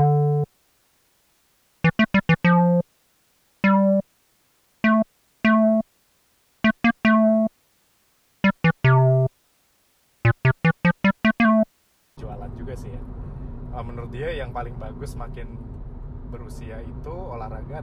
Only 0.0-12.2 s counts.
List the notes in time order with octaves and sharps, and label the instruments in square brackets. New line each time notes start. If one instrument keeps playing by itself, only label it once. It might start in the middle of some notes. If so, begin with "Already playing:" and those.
Already playing: [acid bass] D3
E3
A3
G3
E3
F3
G3
A3
A3
A3
A#3
A3
G3
E3
C3
A#2
C3
E3
F3
G3
A3
A#3
A3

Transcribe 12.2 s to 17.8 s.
jualan juga sih ya. Kalau menurut dia yang paling bagus makin berusia itu olahraga